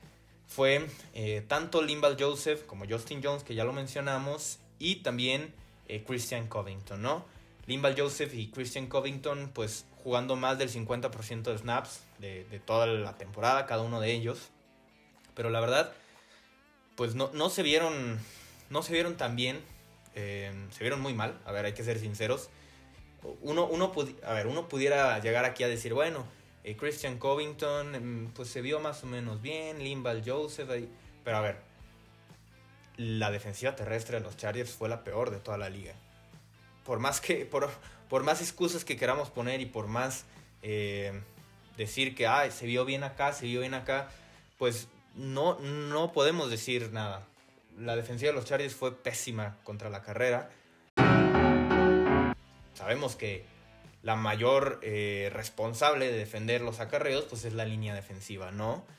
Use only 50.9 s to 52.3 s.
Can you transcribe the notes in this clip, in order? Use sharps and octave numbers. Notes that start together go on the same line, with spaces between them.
C#2 C3 D#3 F#3 F#4
E1 D#2 D#3
D#2 D#3 F#3 F#4
E1 D2 C#3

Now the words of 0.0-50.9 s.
fue eh, tanto Limbal Joseph como Justin Jones, que ya lo mencionamos, y también eh, Christian Covington, ¿no? Limbal Joseph y Christian Covington, pues jugando más del 50% de snaps de, toda la temporada, cada uno de ellos. Pero la verdad, pues no, no se vieron. No se vieron tan bien. Eh, se vieron muy mal. A ver, hay que ser sinceros. Uno, uno, a ver, uno pudiera llegar aquí a decir, bueno, eh, Christian Covington, mm, pues se vio más o menos bien. Limbal Joseph, pero a ver, la defensiva terrestre de los Chargers fue la peor de toda la liga. Por más que, por, por más excusas que queramos poner y por más eh, decir que Ay, se vio bien acá, se vio bien acá, pues no, no podemos decir nada. La defensiva de los Chargers fue pésima contra la carrera.